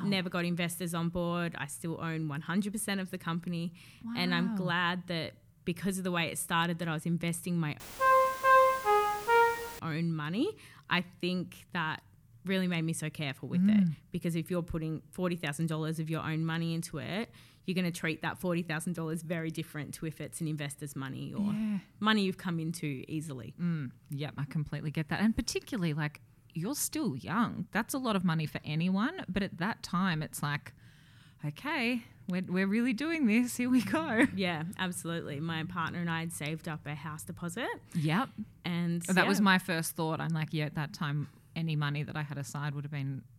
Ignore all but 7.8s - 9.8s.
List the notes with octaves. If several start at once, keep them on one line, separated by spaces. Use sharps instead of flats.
C5
C5
G#4
A#4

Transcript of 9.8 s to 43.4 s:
own money. I think that really made me so careful with it Mm. because if you're putting $40,000 of your own money into it, you're going to treat that $40,000 very different to if it's an investor's money or Yeah. money you've come into easily. Yep, I completely get that. And particularly, like, you're still young. That's a lot of money for anyone. But at that time, it's like, okay, we're, we're really doing this. Here we go. Yeah, absolutely. My partner and I had saved up a house deposit Yep. and oh, That was my first thought. I'm like, yeah, at that time, any money that I had aside would have been